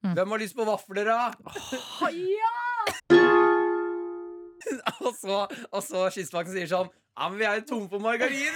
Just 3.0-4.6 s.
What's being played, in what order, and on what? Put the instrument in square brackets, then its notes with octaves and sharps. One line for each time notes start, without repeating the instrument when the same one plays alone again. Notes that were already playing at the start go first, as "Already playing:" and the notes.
[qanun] F4 G#4 A5 C#6